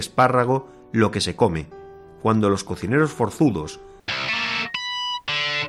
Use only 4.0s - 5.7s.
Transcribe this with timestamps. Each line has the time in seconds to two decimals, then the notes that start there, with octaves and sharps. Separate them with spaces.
4.09 C2
4.29 A3 A#3
4.75 B5
5.29 D3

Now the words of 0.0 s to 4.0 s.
espárrago lo que se come cuando los cocineros forzudos,